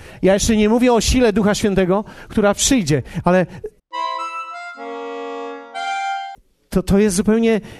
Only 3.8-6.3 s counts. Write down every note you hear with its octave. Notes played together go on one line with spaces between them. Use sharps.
E4 C5 B5
E6
F5
A#3 C#4
F5 G5